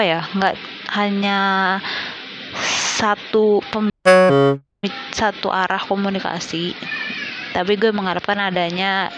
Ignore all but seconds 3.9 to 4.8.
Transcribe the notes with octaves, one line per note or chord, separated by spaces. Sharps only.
F#3
C#3